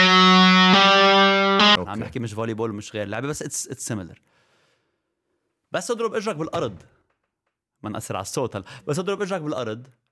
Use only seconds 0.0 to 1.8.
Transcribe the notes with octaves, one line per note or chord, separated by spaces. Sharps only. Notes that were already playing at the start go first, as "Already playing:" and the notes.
Already playing: F#3
G3
G#3